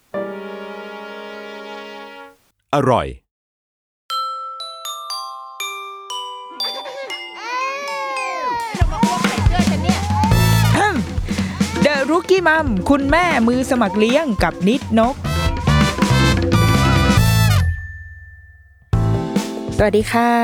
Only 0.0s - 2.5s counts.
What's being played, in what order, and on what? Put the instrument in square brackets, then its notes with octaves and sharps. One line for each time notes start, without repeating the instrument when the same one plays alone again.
[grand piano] G3 [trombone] G#3 [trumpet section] C#4 A#4 [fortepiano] D5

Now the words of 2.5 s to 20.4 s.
อร่อยเดอะรุกี้มัมคุณแม่มือสมัครเลี้ยงกับนิดนกสวัสดีค่ะ